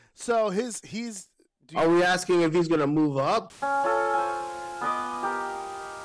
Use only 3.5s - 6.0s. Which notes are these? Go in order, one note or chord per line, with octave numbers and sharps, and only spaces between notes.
C#4
C#4 F4 A4
C5 G#5
B3 B4 D#5 D6
G4 A#4